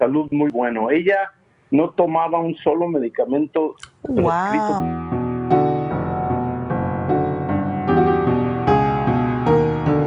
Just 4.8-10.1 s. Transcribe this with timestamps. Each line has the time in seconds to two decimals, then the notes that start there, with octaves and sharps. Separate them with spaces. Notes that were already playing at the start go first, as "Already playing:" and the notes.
Already playing: E2 F#4
5.12 B2
5.50 D3 F#4
5.91 F1
6.30 B2
6.70 F#1
7.08 D3 F#4
7.49 G2
7.87 E2 G4
7.97 F#4
8.06 G4
8.27 B2
8.67 C#2 G#4
9.07 B2
9.46 D#2 A#4
9.86 D3